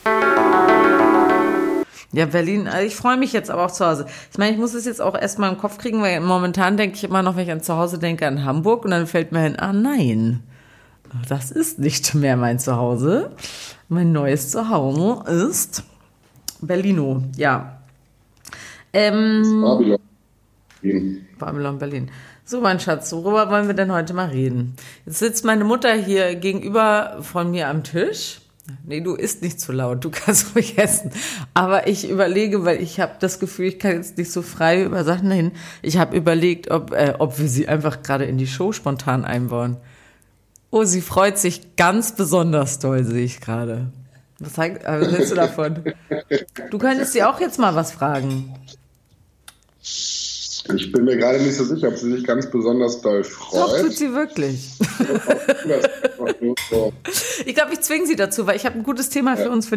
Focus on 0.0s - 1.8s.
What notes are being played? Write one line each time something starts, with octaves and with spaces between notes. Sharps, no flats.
A3 G4
C#4 F#4
E4
A2
D4 F#4
F#3
A3
C#4
A2
F#3
A3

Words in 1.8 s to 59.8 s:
Ja, Berlin, also ich freue mich jetzt aber auch zu Hause. Ich meine, ich muss es jetzt auch erstmal im Kopf kriegen, weil momentan denke ich immer noch, wenn ich an zu Hause denke, an Hamburg und dann fällt mir hin, ah nein, das ist nicht mehr mein Zuhause. Mein neues Zuhause ist Berlino, ja. Ähm, Babylon. Berlin. Babylon Berlin. So, mein Schatz, worüber wollen wir denn heute mal reden? Jetzt sitzt meine Mutter hier gegenüber von mir am Tisch. Nee, du isst nicht zu laut, du kannst ruhig essen. Aber ich überlege, weil ich habe das Gefühl, ich kann jetzt nicht so frei über Sachen hin. Ich habe überlegt, ob, äh, ob wir sie einfach gerade in die Show spontan einbauen. Oh, sie freut sich ganz besonders doll, sehe ich gerade. Was, äh, was hältst du davon? Du könntest sie auch jetzt mal was fragen. Ich bin mir gerade nicht so sicher, ob sie sich ganz besonders doll Doch, tut freut. sie wirklich. Ich glaube, ich zwinge sie dazu, weil ich habe ein gutes Thema für uns für